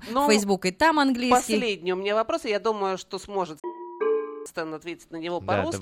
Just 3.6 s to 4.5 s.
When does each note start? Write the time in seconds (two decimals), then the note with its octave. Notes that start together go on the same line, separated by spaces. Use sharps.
3.64 F4
4.00 D4 G#4 A4 A5 C6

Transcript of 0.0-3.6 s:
Ну, Фейсбук и там английский. Последний у меня вопрос, и я думаю, что сможет